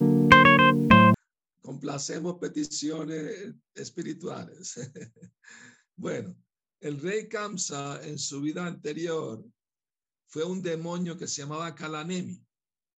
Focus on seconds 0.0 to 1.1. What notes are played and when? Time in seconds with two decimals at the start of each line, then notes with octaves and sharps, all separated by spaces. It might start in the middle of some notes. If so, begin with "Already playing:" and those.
Already playing: D3 F#3 A#3 D4
0.32 C5
0.45 C#5
0.59 C5
0.90 A2 F#3 A3 C5